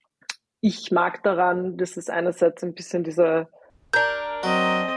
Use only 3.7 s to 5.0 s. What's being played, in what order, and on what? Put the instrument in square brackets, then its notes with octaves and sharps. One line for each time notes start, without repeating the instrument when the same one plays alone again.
[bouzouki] D4 A#4 [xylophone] G6
[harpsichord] F#3 [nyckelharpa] C4 D#5